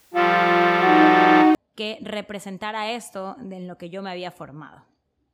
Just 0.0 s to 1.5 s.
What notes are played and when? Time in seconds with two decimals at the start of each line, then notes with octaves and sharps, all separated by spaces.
0.14 F3 G3 F4 A4
0.82 D#4 F#4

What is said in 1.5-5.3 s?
que representara esto en lo que yo me había formado.